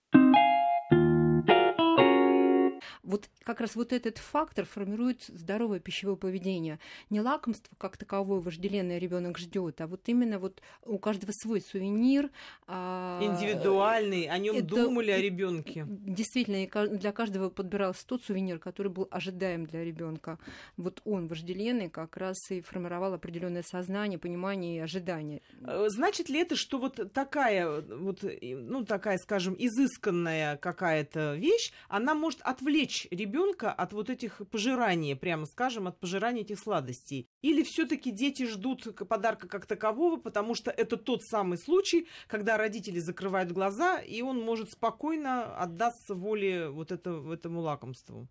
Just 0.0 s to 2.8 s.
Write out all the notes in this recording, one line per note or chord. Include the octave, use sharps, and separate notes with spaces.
C4 D#4
F5 G#5
D#2 F4
F4 F#4 G#4 A#4 D5 F5
E4
C#4 F4 F#4 G#4 A#4 C#5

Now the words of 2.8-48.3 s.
Вот как раз вот этот фактор формирует здоровое пищевое поведение. Не лакомство как таковое вожделенное ребенок ждет, а вот именно вот у каждого свой сувенир. А, Индивидуальный, о нем думали о ребенке. Действительно, для каждого подбирался тот сувенир, который был ожидаем для ребенка. Вот он вожделенный как раз и формировал определенный определенное сознание, понимание и ожидание. Э, значит ли это, что вот такая, вот, ну, такая, скажем, изысканная какая-то вещь, она может отвлечь ребенка от вот этих пожираний, прямо скажем, от пожирания этих сладостей? Или все-таки дети ждут подарка как такового, потому что это тот самый случай, когда родители закрывают глаза, и он может спокойно отдаться воле вот это, этому лакомству?